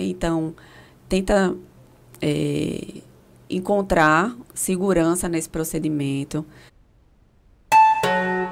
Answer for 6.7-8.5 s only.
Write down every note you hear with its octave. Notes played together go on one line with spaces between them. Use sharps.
A5
F#3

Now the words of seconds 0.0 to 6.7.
Então, tenta é, encontrar segurança nesse procedimento,